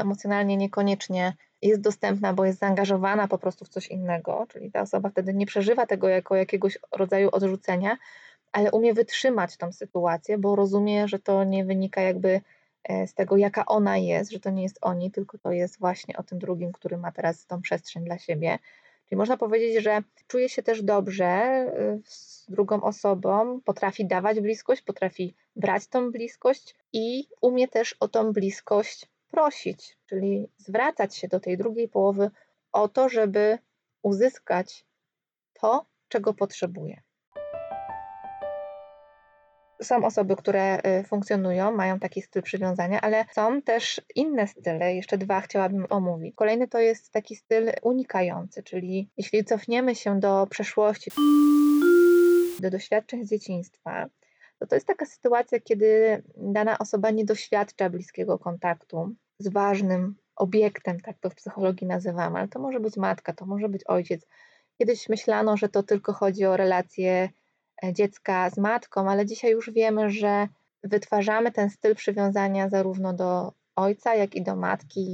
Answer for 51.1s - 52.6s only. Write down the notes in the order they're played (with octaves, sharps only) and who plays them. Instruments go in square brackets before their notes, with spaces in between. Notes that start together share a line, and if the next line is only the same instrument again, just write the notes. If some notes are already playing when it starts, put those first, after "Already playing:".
[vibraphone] D4
F4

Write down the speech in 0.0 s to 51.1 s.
emocjonalnie niekoniecznie jest dostępna, bo jest zaangażowana po prostu w coś innego, czyli ta osoba wtedy nie przeżywa tego jako jakiegoś rodzaju odrzucenia, ale umie wytrzymać tą sytuację, bo rozumie, że to nie wynika jakby z tego, jaka ona jest, że to nie jest oni, tylko to jest właśnie o tym drugim, który ma teraz tą przestrzeń dla siebie. Czyli można powiedzieć, że czuje się też dobrze e, z drugą osobą, potrafi dawać bliskość, potrafi brać tą bliskość i umie też o tą bliskość prosić, czyli zwracać się do tej drugiej połowy o to, żeby uzyskać to, czego potrzebuje są osoby, które y, funkcjonują, mają taki styl przywiązania, ale są też inne style, jeszcze dwa chciałabym omówić. Kolejny to jest taki styl unikający, czyli jeśli cofniemy się do przeszłości,